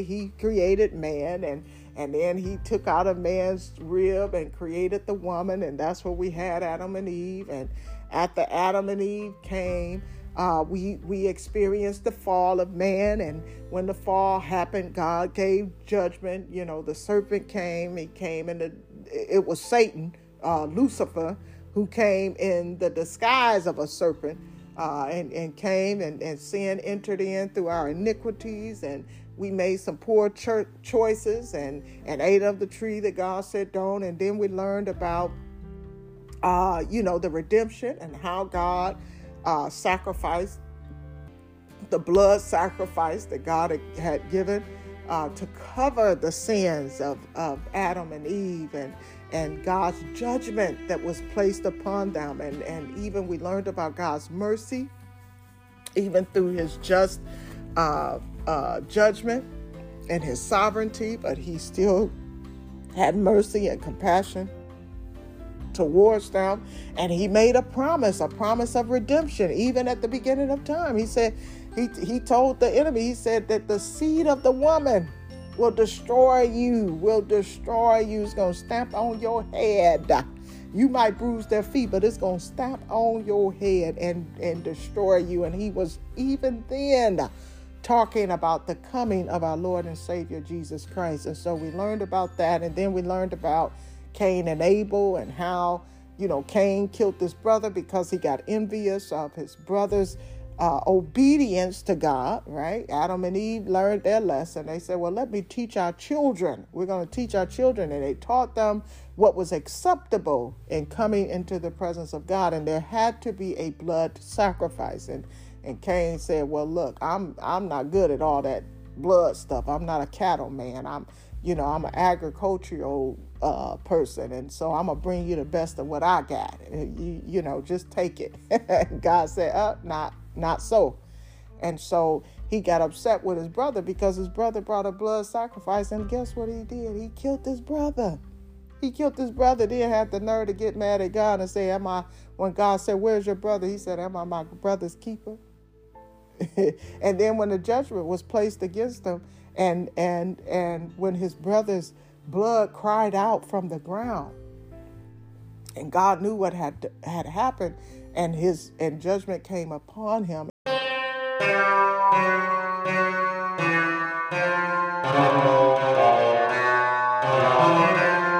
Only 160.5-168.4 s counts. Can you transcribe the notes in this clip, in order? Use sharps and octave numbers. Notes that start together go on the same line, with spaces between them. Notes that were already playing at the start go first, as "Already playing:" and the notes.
C4
G3
F#3
F#3
E3
F3
C3
C#3
C3
C#3
C3
C3
A#2
A#2
B2
B2
C3
A#2
B2
E3
F#3
F3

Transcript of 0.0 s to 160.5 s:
He created man and and then he took out a man's rib and created the woman, and that's where we had Adam and Eve. And after Adam and Eve came, uh, we we experienced the fall of man, and when the fall happened, God gave judgment. You know, the serpent came. He came the it was Satan, uh, Lucifer, who came in the disguise of a serpent uh, and, and came and, and sin entered in through our iniquities and we made some poor cho- choices and, and ate of the tree that God said don't. And then we learned about, uh, you know, the redemption and how God uh, sacrificed the blood sacrifice that God had given uh, to cover the sins of, of Adam and Eve and, and God's judgment that was placed upon them. And, and even we learned about God's mercy, even through his just uh, uh, judgment and his sovereignty, but he still had mercy and compassion towards them. And he made a promise, a promise of redemption, even at the beginning of time. He said, he, he told the enemy, he said that the seed of the woman will destroy you, will destroy you. It's going to stamp on your head. You might bruise their feet, but it's going to stamp on your head and, and destroy you. And he was even then talking about the coming of our Lord and Savior Jesus Christ. And so we learned about that. And then we learned about Cain and Abel and how, you know, Cain killed his brother because he got envious of his brother's uh, obedience to God, right? Adam and Eve learned their lesson. They said, Well, let me teach our children. We're going to teach our children. And they taught them what was acceptable in coming into the presence of God. And there had to be a blood sacrifice. And, and Cain said, Well, look, I'm, I'm not good at all that blood stuff. I'm not a cattle man. I'm, you know, I'm an agricultural uh, person, and so I'm gonna bring you the best of what I got. You, you know, just take it. God said, "Uh, not, not so." And so he got upset with his brother because his brother brought a blood sacrifice, and guess what he did? He killed his brother. He killed his brother, then had the nerve to get mad at God and say, Am I, when God said, Where's your brother? He said, Am I my brother's keeper? and then when the judgment was placed against him, and and and when his brother's blood cried out from the ground, and God knew what had had happened, and his and judgment came upon him,